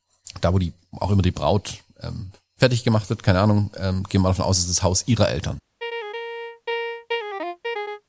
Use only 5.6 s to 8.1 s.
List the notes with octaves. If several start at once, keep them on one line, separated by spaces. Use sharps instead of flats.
A#4
A#4
G#4
A#4
A#4
A#4
G#4
G4
D#4
F4
A#4
G#4
G#4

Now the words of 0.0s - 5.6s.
da wo die auch immer die Braut ähm, fertig gemacht wird, keine Ahnung, ähm, gehen wir davon aus, es ist das Haus ihrer Eltern.